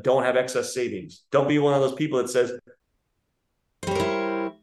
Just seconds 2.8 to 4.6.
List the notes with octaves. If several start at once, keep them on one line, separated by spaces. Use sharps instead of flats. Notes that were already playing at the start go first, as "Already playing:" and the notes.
G3 E4 A#4 C5 C#5